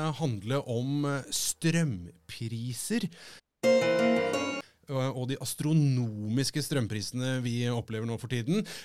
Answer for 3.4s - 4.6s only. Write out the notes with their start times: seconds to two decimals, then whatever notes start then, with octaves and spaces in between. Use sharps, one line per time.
3.63 A#3 C5
3.81 E3
3.99 A#3
4.16 G2
4.33 C#4 C#5